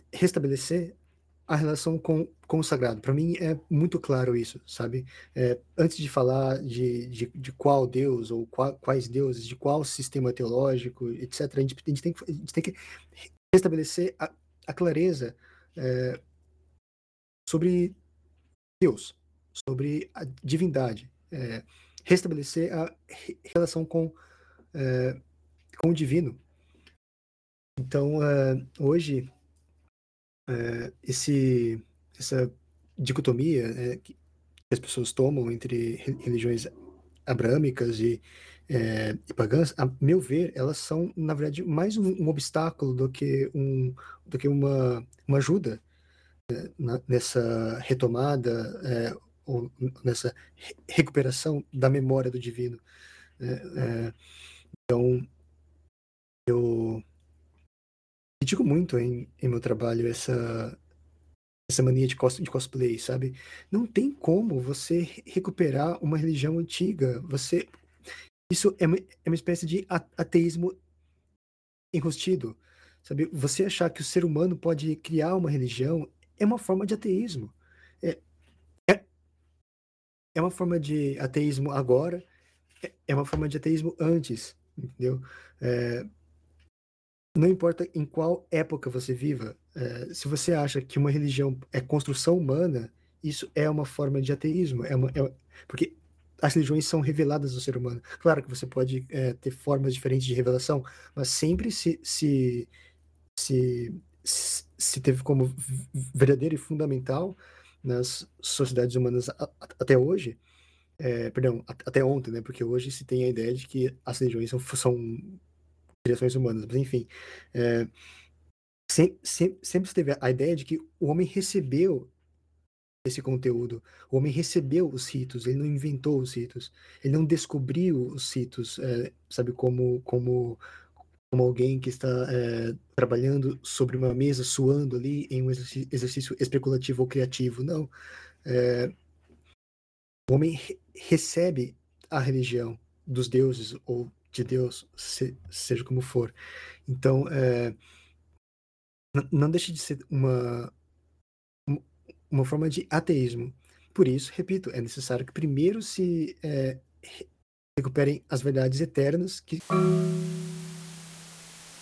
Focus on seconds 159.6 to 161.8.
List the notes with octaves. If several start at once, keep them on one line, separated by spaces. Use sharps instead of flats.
E3 G3 F#4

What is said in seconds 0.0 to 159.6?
restabelecer a relação com, com o sagrado. Para mim é muito claro isso, sabe? É, antes de falar de, de, de qual Deus ou qual, quais deuses, de qual sistema teológico, etc., a gente, a gente, tem, que, a gente tem que restabelecer a, a clareza é, sobre Deus, sobre a divindade, é, restabelecer a relação com, é, com o divino. Então, é, hoje é, esse, essa dicotomia é, que as pessoas tomam entre religiões abrâmicas e, é, e, pagãs, a meu ver, elas são, na verdade, mais um, um obstáculo do que, um, do que uma, uma ajuda é, na, nessa retomada é, ou nessa re recuperação da memória do divino. É, Então, eu critico muito em, em meu trabalho essa, essa mania de, cos, de cosplay, sabe? Não tem como você recuperar uma religião antiga. Você. Isso é uma, é uma espécie de ateísmo enrostido. Sabe? Você achar que o ser humano pode criar uma religião é uma forma de ateísmo. É, é, é uma forma de ateísmo agora, é, é uma forma de ateísmo antes, entendeu? É, não importa em qual época você viva, é, se você acha que uma religião é construção humana, isso é uma forma de ateísmo. É uma, é, porque as religiões são reveladas do ser humano. Claro que você pode é, ter formas diferentes de revelação, mas sempre se, se, se, se teve como verdadeiro e fundamental nas sociedades humanas a, a, até hoje, é, perdão, até ontem, né? Porque hoje se tem a ideia de que as religiões são, são criações humanas, mas enfim, é, sempre, sempre, sempre se teve a ideia de que o homem recebeu esse conteúdo. O homem recebeu os ritos, ele não inventou os ritos, ele não descobriu os ritos, é, sabe, como, como, como alguém que está é, trabalhando sobre uma mesa, suando ali em um exercício, exercício especulativo ou criativo. Não. É, o homem re recebe a religião dos deuses ou de Deus, se, seja como for. Então, é, não deixe de ser uma, uma forma de ateísmo. Por isso, repito, é necessário que primeiro se é, recuperem as verdades eternas que,